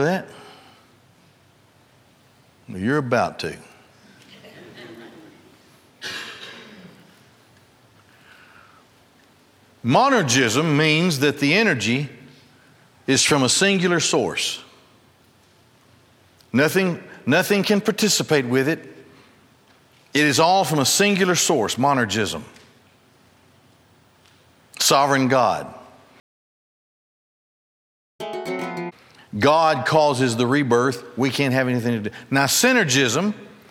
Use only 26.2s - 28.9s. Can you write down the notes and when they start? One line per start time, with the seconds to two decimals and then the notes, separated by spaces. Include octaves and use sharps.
28.20 G#3 A3
28.33 F#4
28.45 F#3 C4 F#4
28.59 F3 B3 F4
28.77 F3